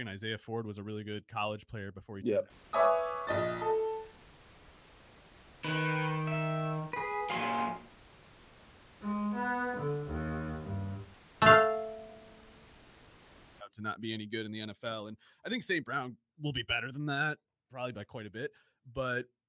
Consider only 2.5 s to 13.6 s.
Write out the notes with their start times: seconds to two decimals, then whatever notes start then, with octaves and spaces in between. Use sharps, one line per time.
2.73 B4 C#5 E5 G#5 D6 D#6
3.27 A#1 D#5 A6
3.61 A4
5.65 D#3 B4
6.27 E5
6.93 G#4 B4
7.30 A#2 F#3 F5 G#5 C6
9.01 G#3
9.33 B3
9.76 D3
10.06 D#2
10.62 G2
11.42 A3 F5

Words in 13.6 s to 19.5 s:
out to not be any good in the NFL. And I think St. Brown will be better than that, probably by quite a bit. But